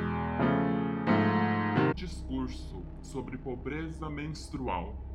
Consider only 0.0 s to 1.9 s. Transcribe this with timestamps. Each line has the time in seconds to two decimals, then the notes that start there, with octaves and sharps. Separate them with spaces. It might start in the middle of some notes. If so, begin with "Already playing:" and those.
Already playing: E2 B2 G#3
0.39 C#3 F3 A3
1.07 G#2 F3 A3
1.75 C3 D#3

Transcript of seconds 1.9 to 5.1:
discurso sobre pobreza menstrual